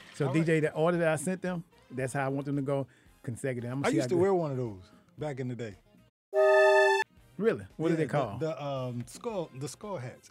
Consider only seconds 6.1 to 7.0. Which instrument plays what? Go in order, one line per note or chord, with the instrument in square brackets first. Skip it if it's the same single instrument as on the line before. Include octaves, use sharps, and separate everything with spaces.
[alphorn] G4 [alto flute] D#5 [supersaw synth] A5